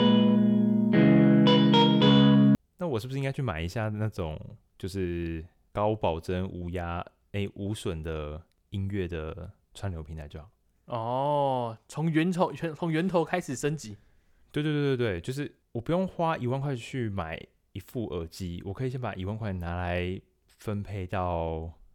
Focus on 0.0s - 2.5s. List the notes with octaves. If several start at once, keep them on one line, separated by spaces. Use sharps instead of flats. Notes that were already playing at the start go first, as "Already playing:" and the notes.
Already playing: A#2 G#3 B4
C#3 E3 G#3
B4
A#4
C#3 G#3 B4